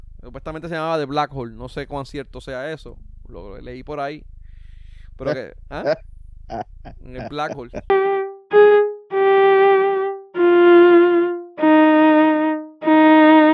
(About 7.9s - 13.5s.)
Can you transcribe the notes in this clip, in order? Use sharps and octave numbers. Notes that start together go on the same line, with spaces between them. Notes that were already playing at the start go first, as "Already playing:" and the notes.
Already playing: G4
G#4
G4
F4
D#4
D#4